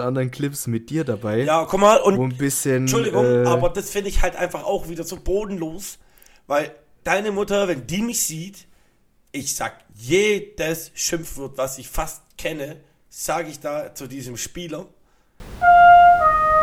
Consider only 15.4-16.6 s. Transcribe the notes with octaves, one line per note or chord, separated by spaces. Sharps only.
F5
D#5